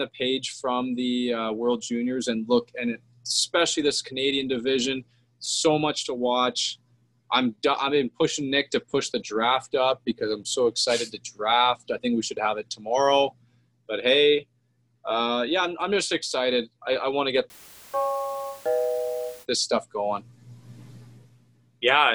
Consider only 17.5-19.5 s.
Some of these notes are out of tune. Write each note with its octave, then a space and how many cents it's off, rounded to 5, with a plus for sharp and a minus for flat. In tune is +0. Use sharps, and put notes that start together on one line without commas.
C#5 +0 G#5 -35 C#6 -20
B4 +0 D#5 +0 G5 +20